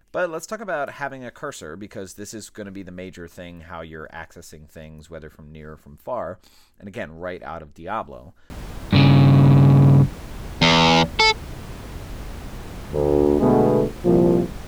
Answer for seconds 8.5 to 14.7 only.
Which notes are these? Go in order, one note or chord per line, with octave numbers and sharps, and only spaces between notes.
G2 C#3
E2
A4
D2
B2 D3 G#3 A3 B3
C2 A#2 F3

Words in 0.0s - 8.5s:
But let's talk about having a cursor because this is going to be the major thing how you're accessing things, whether from near or from far. And again, right out of Diablo.